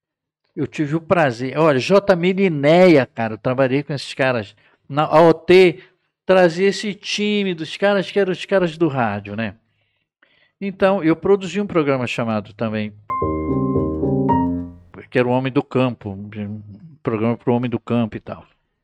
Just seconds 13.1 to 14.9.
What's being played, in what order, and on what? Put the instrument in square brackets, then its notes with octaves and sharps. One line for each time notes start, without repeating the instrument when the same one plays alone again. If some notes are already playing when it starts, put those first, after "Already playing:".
Already playing: [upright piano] C6
D#2
C#3 G3 C4
D#2
C#3 G3 C4
F2 A#5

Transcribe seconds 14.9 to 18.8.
que era o Homem do Campo, um programa para o Homem do Campo e tal.